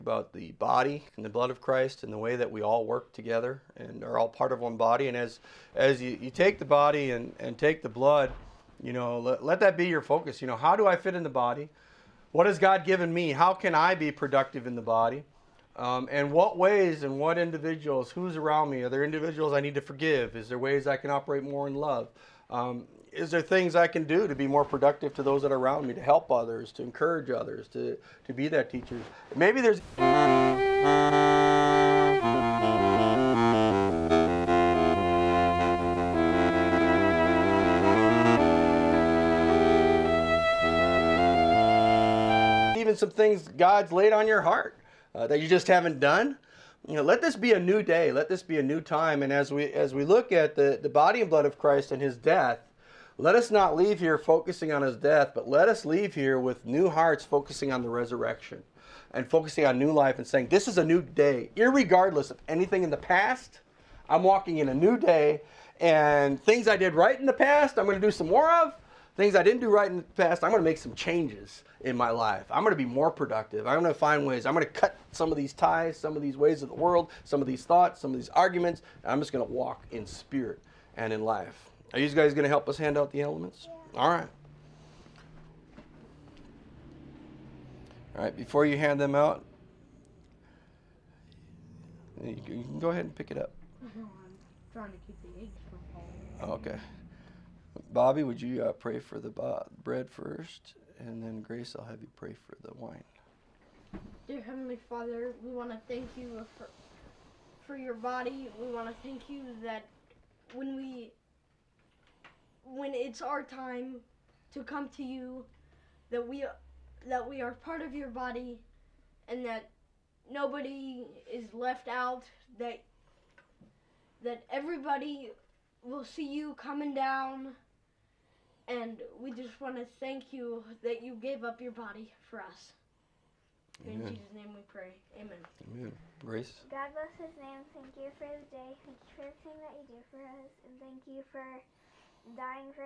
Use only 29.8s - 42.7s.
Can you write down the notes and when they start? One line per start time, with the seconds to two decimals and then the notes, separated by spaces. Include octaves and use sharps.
29.99 C3 F4
30.13 D3
30.26 C3
30.56 G4
30.83 D3
31.11 D3 G4
31.67 G4
32.23 A#2 F4
32.35 C3
32.41 A#2
32.60 A2
32.78 G2
32.97 A2
33.16 C3
33.34 A#2
33.53 A2
33.72 G2
33.90 E2
34.09 E2
34.28 F2
34.47 F2 F4
34.74 E2
34.96 G2
35.02 F2
35.58 F2
35.77 F2
35.95 F2
36.14 E2 E4
36.32 F2
36.51 F2
36.70 F2
36.80 E2
36.84 F2
36.98 G2
37.12 E2
37.26 F2
37.45 G2
37.63 F2
37.82 G2 E4
37.96 A2
38.09 A#2
38.24 A#2
38.37 E2 D4
38.93 E4
39.49 G4
40.05 E5
40.61 E2
40.80 F2
40.99 E2
41.17 F2 F5
41.36 E2
41.54 A2
42.29 G5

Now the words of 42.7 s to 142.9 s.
even some things God's laid on your heart uh, that you just haven't done. You know, let this be a new day. Let this be a new time. And as we as we look at the, the body and blood of Christ and his death, let us not leave here focusing on his death, but let us leave here with new hearts focusing on the resurrection and focusing on new life and saying, This is a new day. Irregardless of anything in the past, I'm walking in a new day, and things I did right in the past, I'm going to do some more of. Things I didn't do right in the past, I'm going to make some changes in my life. I'm going to be more productive. I'm going to find ways. I'm going to cut some of these ties, some of these ways of the world, some of these thoughts, some of these arguments. I'm just going to walk in spirit and in life. Are you guys going to help us hand out the elements? All right. All right, before you hand them out, you can go ahead and pick it up. I'm trying to keep the eggs from falling. Okay. Bobby, would you uh, pray for the bo- bread first? And then Grace, I'll have you pray for the wine. Dear Heavenly Father, we want to thank you for, for your body. We want to thank you that when we when it's our time to come to you, that we that we are part of your body, and that nobody is left out. That that everybody will see you coming down. And we just want to thank you that you gave up your body for us. In Amen. Jesus' name we pray. Amen. Amen. Grace? God bless his name. Thank you for the day. Thank you for everything that you do for us. And thank you for dying for